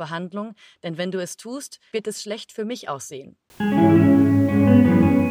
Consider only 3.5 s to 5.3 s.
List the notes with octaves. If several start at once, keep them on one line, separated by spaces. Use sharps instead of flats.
G#3 G#4
C#4
G#2 E3 G#3 E4
E4
C#4
G#2 G#3
G#2 G#3 C#4
B3
F#2 E3 G#3 B3
C#4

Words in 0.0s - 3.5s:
Behandlung, denn wenn du es tust, wird es schlecht für mich aussehen.